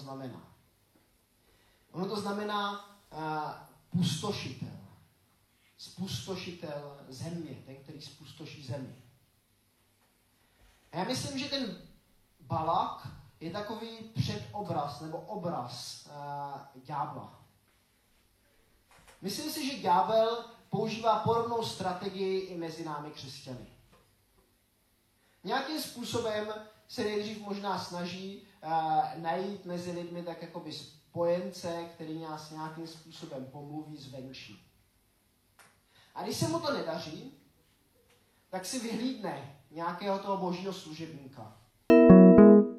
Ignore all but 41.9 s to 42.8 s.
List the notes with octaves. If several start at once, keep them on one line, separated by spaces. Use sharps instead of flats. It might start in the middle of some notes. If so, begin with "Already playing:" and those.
Already playing: B3 E4 A#4 E5
F#3
G#3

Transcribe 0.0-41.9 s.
znamená. Ono to znamená pustošitel. Spustošitel země, ten, který spustoší zemi. A já myslím, že ten Balak je takový předobraz nebo obraz uh, ďábla. Myslím si, že ďábel používá podobnou strategii i mezi námi křesťany. Nějakým způsobem se nejdřív možná snaží uh, najít mezi lidmi tak jakoby spojence, který nás nějakým způsobem pomluví zvenčí. A když se mu to nedaří, tak si vyhlídne nějakého toho božího služebníka.